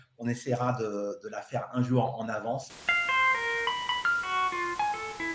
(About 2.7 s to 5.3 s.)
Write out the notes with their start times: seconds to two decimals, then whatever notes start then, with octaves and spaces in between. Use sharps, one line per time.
2.89 F5
3.09 C5
3.35 A#4
3.67 B5
3.89 B5
4.05 F6
4.23 F#4
4.52 F4
4.79 G#5
4.94 A4
5.20 E4